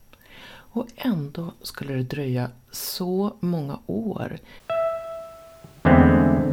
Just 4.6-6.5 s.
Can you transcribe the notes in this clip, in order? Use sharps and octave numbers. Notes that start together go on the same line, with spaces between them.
E5
E2 D3 G#3 A3 B3 C4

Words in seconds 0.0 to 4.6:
Och ändå skulle det dröja så många år